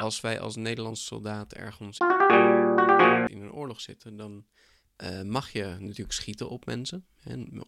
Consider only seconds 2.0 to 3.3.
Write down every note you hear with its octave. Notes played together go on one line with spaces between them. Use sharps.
F4
F#4
G4
A#2 G3 F#4 G#4
F#4
G4
A#2 F3 F#4 G#4